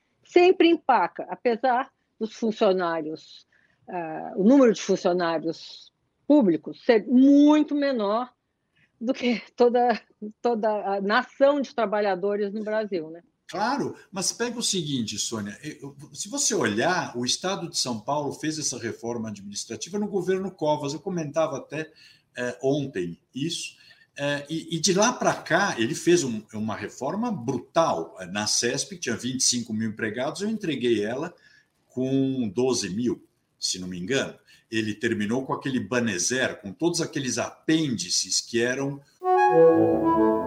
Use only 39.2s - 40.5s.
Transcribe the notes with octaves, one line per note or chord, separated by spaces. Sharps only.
F#4
G#5
E3
A2
D#2
E4
A3
F2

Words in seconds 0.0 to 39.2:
sempre empaca, apesar dos funcionários, uh, o número de funcionários públicos ser muito menor do que toda, toda a nação de trabalhadores no Brasil, né? Claro, mas pega o seguinte, Sônia: se você olhar, o Estado de São Paulo fez essa reforma administrativa no governo Covas. Eu comentava até é, ontem isso. É, e, e, de lá para cá, ele fez um, uma reforma brutal. Na CESP, que tinha 25 mil empregados, eu entreguei ela com 12 mil, se não me engano. Ele terminou com aquele Banezer, com todos aqueles apêndices que eram